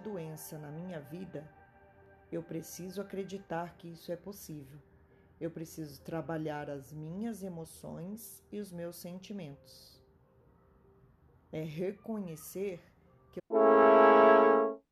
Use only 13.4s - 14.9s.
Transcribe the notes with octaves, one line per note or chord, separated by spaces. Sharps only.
A3 A#3 C#4 E4 G#4 A4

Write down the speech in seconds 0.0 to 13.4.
doença na minha vida, eu preciso acreditar que isso é possível. Eu preciso trabalhar as minhas emoções e os meus sentimentos. É reconhecer que